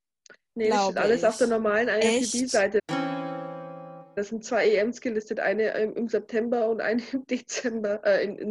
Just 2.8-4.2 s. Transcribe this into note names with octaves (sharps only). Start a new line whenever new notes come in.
E3 C4 C#4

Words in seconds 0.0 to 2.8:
Nee, das steht alles auf der ich. normalen Echt? IFBB-Seite.